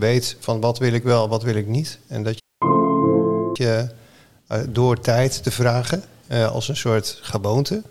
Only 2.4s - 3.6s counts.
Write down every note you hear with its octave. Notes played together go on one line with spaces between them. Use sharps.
C#3 F3 A3 C4 C6
A2 F3 A3 C4